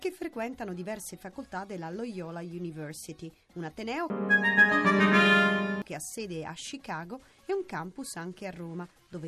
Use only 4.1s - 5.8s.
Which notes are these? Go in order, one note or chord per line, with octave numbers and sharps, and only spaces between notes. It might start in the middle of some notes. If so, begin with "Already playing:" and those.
Already playing: G3 G#3 A#3 C4
G#5
A#5
G#3 G#5
D4 D#5
G3 D5
G#3 D#4
G#3 F4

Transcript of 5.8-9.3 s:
che ha sede a Chicago e un campus anche a Roma, dove